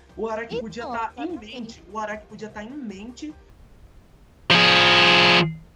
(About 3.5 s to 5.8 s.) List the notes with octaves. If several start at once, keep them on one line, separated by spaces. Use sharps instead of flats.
F3 G#4